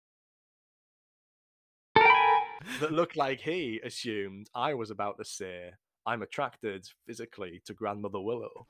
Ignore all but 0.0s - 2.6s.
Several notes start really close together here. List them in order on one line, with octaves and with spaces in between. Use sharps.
A4 A#4 G5 B5 G#5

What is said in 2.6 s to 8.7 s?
that looked like he assumed I was about to say I'm attracted physically to grandmother Willow.